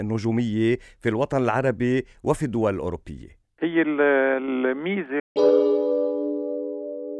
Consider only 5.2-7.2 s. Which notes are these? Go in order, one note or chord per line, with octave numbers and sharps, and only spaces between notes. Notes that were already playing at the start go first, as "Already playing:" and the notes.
D4 G#4 B4 D5